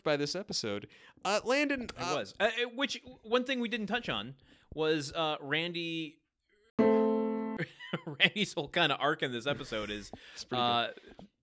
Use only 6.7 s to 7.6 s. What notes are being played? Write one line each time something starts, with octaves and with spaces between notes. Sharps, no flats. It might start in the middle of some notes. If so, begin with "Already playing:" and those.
A3 C4